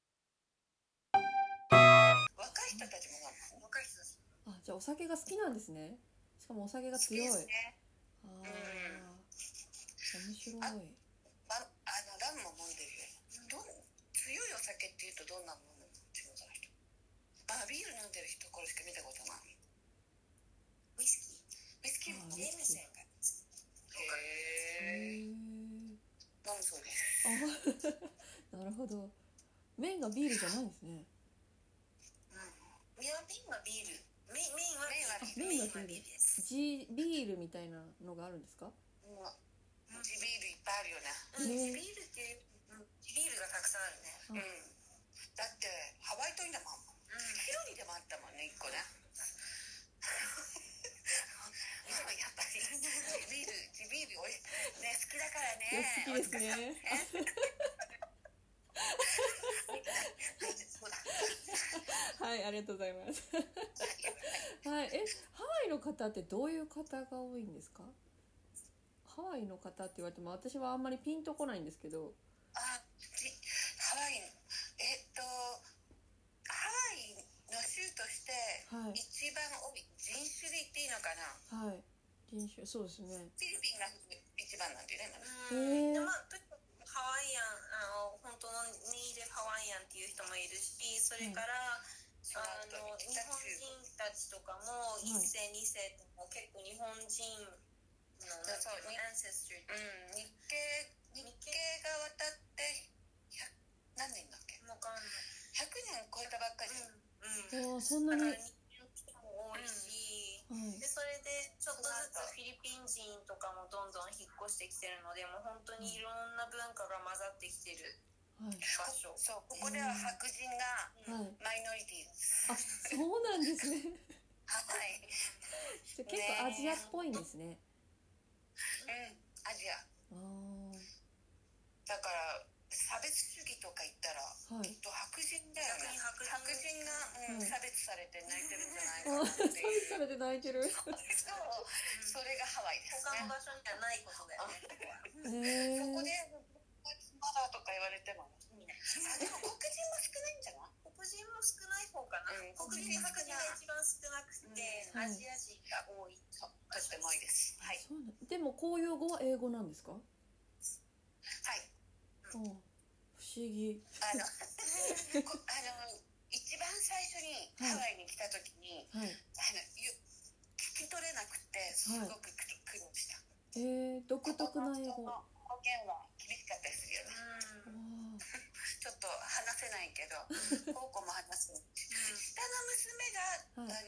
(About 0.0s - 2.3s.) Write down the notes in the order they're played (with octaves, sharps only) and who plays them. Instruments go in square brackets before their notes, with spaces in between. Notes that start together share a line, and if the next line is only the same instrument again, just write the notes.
[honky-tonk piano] G5
[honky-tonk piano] B2 [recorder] E5 [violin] D#6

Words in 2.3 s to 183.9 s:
若い人たちも飲む若い人たち。あじゃあお酒が好きなんですね。しかもお酒が好き強いですねああ面白い。まあのラムも飲んでるよ。どん強いお酒っていうとどんなもの飲むの地元の人あビール飲んでる人これしか見たことない。ウイスキー。ウイスキーも飲むあウイスキー。ムセンがへえ飲むそうです。あ なるほど。麺がビールじゃないんですね。いやメインはビール。メインメインはメインはメインはビールですジビールみたいなのがあるんですか？もう地ビールいっぱいあるよね。うん。ねビールっていううんビールがたくさんあるね。あうん。だってハワイ島にでもあんもん。うヒロにでもあったもんね一個ね。やっぱり。地ビール地ビールおいね好きだからね。好きですねはいありがとうございます。はいえハワイの方ってどういう方が多いんですか？ハワイの方って言われても私はあんまりピンとこないんですけど。あじハワイえっとハワイの州としてはい。一番多い人種で言っていいのかな？はい。人種そうですね。フィリピンが一番なんだよね今ねへー。んでまあとにかくハワイアンあの本当のネイティブハワイアンっていう人もいるしそれから、あの日本人たちとかもい一世二世とも結構日本人のなんそうアンセストリーうん。日系日系が渡って100何年だっけ？わかんない。100年超えたばっかり、うん。ああそんなに多いし、い。でそれでちょっとずつフィリピン人とかもどんどん引っ越してきてるのでもう本当にいろんな文化が混ざってきてるはい。場所。そうここでは白人がはい。マイノリティです、あそうなんですね。はい。じゃあ結構アジアっぽいんですね。うん。アジア。ああだから差別主義とか言ったらはい。きっと白人だよね。白白人人が、うんはい。差別されて泣いてるんじゃないかあなって差いう。別されて泣いてる。そう。それがハワイですね。他の場所にはないことだよね。そこでまだとか言われても。あでも黒人も少ないんじゃない？黒人も少ない方かな。うん。黒人白人が一番少なくて、うん。アジア人が多い。とっても多いです。はい。でも公用語は英語なんですか？はい。あ不思議。あのこあの一番最初にハワイに来た時に、はい。あのゆ聞き取れなくてすごく苦労した、えー、独特な英語。ここの方言は厳しかったりするよね。うん。あ。ちょっと話せないけど高校も話せない下の娘が、はい。